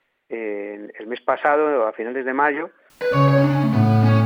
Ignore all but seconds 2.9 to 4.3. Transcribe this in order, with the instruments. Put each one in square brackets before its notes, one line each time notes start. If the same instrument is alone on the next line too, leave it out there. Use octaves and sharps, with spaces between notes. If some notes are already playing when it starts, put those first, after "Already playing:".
[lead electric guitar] B4
[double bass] C#3 [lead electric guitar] C#5
[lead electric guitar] C#5
C#4
D4
C#4
A3
[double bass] A2 [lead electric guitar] B3
[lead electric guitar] C#4